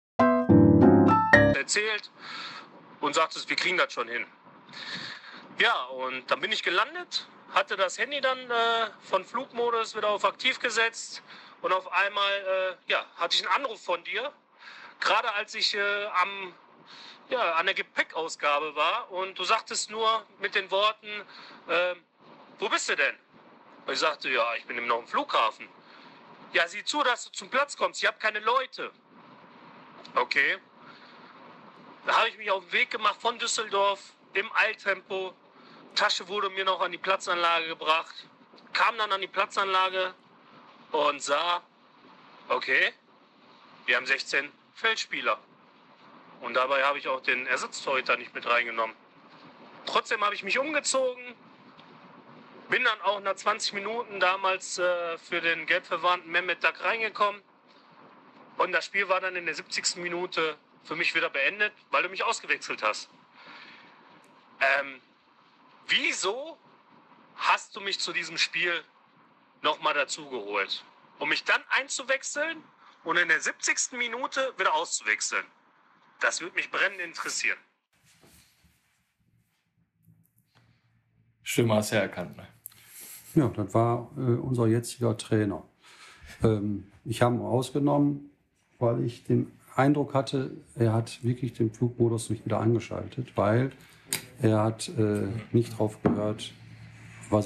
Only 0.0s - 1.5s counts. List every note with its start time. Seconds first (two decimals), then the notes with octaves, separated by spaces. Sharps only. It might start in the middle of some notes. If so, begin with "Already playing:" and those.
0.19 B3 E5 C6 G6
0.49 F#2 A2 D3 E3
0.81 G#2 F3 C4 C#4 D#4 F#4
1.08 A5 E6
1.33 C#2 G#2 D5 G#6 A#6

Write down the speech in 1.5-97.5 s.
erzählt und sagtest, wir kriegen das schon hin. Ja, und dann bin ich gelandet, hatte das Handy dann äh, von Flugmodus wieder auf aktiv gesetzt und auf einmal äh, ja, hatte ich einen Anruf von dir, gerade als ich äh, am, ja, an der Gepäckausgabe war und du sagtest nur mit den Worten, äh, wo bist du denn? Und ich sagte, ja, ich bin eben noch im Flughafen. Ja, sieh zu, dass du zum Platz kommst. Ich habe keine Leute. Okay. Da habe ich mich auf den Weg gemacht von Düsseldorf im Eiltempo. Tasche wurde mir noch an die Platzanlage gebracht. Kam dann an die Platzanlage und sah, okay, wir haben 16 Feldspieler. Und dabei habe ich auch den Ersatztorhüter nicht mit reingenommen. Trotzdem habe ich mich umgezogen, bin dann auch nach 20 Minuten damals äh, für den gelb verwarnten Mehmet Dak reingekommen. Und das Spiel war dann in der 70. Minute für mich wieder beendet, weil du mich ausgewechselt hast. Ähm, wieso hast du mich zu diesem Spiel nochmal dazugeholt? Um mich dann einzuwechseln und in der 70. Minute wieder auszuwechseln? Das würde mich brennend interessieren. Stimme hast du erkannt, ne? Ja, das war äh, unser jetziger Trainer. Ähm, ich habe ihn ausgenommen, weil ich den Eindruck hatte, er hat wirklich den Flugmodus nicht wieder angeschaltet, weil er hat äh, nicht drauf gehört, was